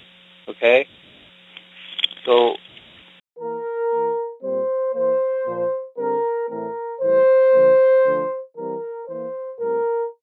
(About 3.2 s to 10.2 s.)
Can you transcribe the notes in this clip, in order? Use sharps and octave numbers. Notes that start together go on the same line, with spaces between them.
E3 A#3 A#4
E3 A#3
A#2 G3 C4 C5
E3 A#3 C5
A#2 F3 A#3
D3 G3 C4 A#4
A2 E3 A3 C4 A#4
A2 E3 G3 C5
D3 F3 A#3
D3 F3 A3
E3 G3 C4 A#4
E3 A#3 C5
A2 G3 C4 A#4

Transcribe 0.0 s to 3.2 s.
Okay? So,